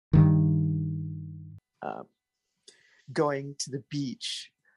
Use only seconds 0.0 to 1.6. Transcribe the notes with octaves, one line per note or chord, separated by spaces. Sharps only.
G2 D#3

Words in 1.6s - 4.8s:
um, going to the beach,